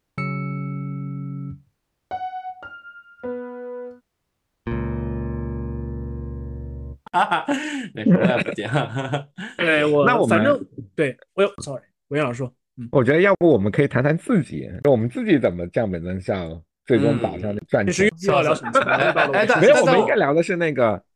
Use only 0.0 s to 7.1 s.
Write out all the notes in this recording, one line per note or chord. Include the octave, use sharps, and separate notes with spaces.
C#3 F#3 C#4 E6 C#7
F#5
F6
B3
C#2 A#2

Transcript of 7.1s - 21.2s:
没事， 我不点。对我，那我反正 对，Will，sorry，我想说，嗯，我觉得要不我们可以谈谈自己，我们自己怎么降本增效，最终导向赚钱。其实要聊什么？没有，我们应该聊的是那个。